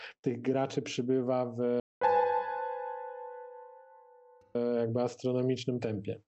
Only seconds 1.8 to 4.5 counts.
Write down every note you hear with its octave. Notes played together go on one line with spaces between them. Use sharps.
B4 C5 G#5 A5